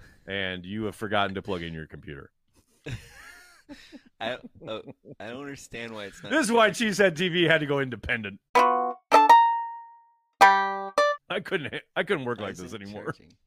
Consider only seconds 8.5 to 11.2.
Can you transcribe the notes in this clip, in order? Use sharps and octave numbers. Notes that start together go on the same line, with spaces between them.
B3 F4 F#4
D4 A4 D#5 A5
A#5
G3 G4
D5